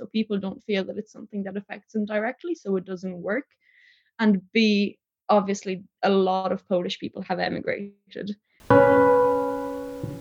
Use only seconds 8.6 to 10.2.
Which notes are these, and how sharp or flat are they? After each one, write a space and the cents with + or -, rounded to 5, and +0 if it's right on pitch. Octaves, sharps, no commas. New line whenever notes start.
C#4 +0 B4 +0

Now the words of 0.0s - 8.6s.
So people don't feel that it's something that affects them directly. So it doesn't work. And B, obviously, a lot of Polish people have emigrated.